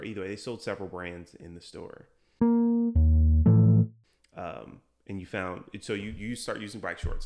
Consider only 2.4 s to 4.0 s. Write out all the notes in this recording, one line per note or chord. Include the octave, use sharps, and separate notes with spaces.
A#3
D#2
A2 E3 F3 A3